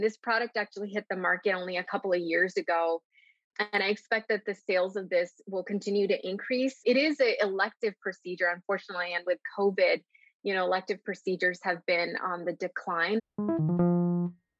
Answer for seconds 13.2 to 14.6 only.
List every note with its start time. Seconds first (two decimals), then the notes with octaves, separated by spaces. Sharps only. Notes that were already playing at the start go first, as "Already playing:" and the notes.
13.38 G#3
13.49 E4
13.59 D#3
13.69 F3
13.79 F3